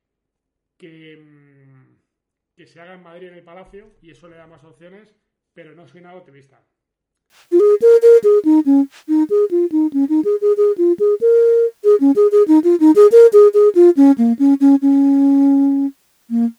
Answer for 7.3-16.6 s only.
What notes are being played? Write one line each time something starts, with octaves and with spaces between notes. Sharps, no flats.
F4
G#4
A#4
A#4
G#4
D#4
C#4
D#4
G#4
F4
D#4
C#4
D#4
G#4
G#4
G#4
F4
G#4
A#4
G#4
C#4
G#4
G#4
D#4
F4
D#4
G#4
A#4
G#4
G#4
F4
C#4
A#3
C#4
C#4
C#4
A#3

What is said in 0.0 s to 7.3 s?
que, mm, que se haga en Madrid en el Palacio, y eso le da más opciones, pero no soy nada optimista.